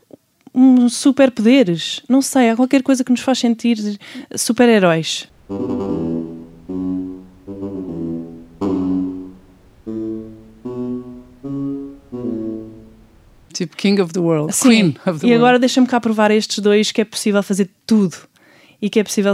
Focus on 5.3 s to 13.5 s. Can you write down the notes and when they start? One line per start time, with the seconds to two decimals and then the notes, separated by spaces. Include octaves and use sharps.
5.49 G2
5.59 B2
5.68 G2
5.79 G2
5.88 E2
6.68 F#2
7.47 G2
7.61 G2
7.74 F#2
7.88 E2
8.61 G2
8.66 F#2
9.86 A2
10.65 B2
11.44 C#3
12.12 B2
12.24 A2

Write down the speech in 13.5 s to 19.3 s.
Tipo King of the World, Sim. Queen of the e World. agora deixa-me cá provar a estes dois que é possível fazer tudo. E que é possível